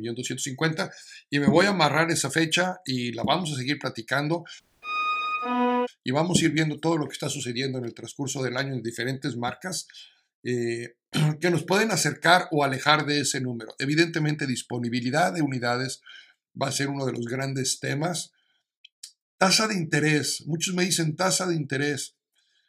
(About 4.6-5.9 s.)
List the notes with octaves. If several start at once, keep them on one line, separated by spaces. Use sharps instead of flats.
D#6
B3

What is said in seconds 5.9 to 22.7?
y vamos a ir viendo todo lo que está sucediendo en el transcurso del año en diferentes marcas eh, que nos pueden acercar o alejar de ese número. Evidentemente, disponibilidad de unidades va a ser uno de los grandes temas. Tasa de interés. Muchos me dicen tasa de interés.